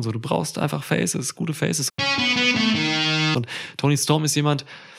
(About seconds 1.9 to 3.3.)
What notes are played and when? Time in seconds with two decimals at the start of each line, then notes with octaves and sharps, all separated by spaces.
1.99 C#4
2.19 B3
2.37 B3
2.56 A3
2.75 D#3